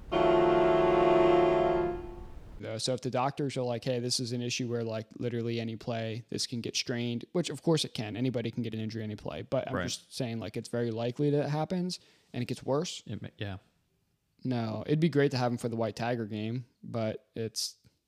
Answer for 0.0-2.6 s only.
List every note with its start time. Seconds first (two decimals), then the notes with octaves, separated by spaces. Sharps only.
0.13 D#3 F3 F#3 A3 E4 F4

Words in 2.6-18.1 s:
though. So if the doctors are like, "Hey, this is an issue where like literally any play this can get strained," which of course it can. Anybody can get an injury any play, but I'm Right. just saying like it's very likely that it happens and it gets worse. It, ma- yeah. No, it'd be great to have him for the White Tiger game, but it's